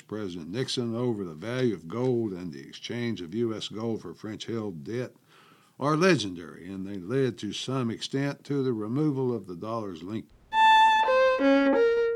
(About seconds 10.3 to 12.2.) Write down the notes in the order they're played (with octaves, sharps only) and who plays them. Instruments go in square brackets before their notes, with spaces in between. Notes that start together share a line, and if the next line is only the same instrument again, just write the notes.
[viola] A5
C5
C#4
A#4